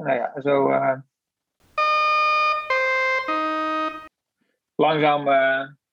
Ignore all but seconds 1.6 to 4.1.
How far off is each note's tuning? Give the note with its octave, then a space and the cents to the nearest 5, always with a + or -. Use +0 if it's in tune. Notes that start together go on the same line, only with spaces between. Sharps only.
D#5 -35
C5 -5
D#4 +10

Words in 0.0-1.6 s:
Nou ja, zo uh,